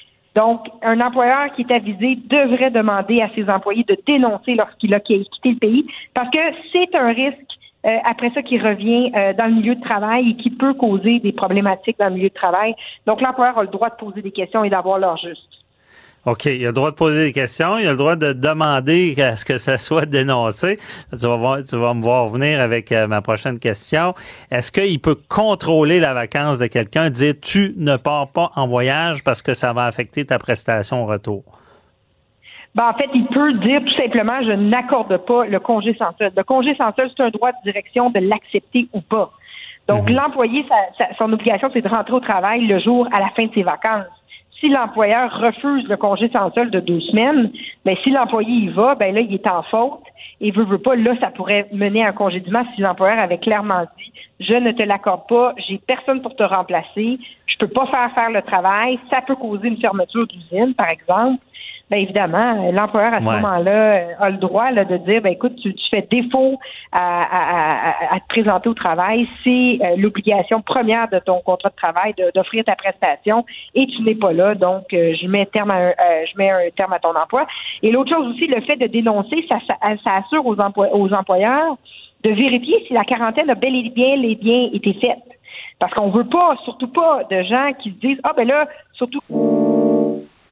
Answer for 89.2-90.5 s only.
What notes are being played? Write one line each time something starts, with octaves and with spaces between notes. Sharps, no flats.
D#3 A3 A#3 D4 F#4 A#4